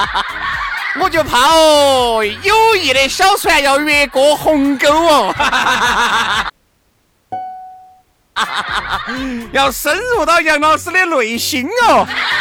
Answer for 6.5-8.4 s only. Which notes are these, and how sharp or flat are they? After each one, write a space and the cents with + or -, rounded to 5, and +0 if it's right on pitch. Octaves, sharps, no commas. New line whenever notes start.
F#5 +15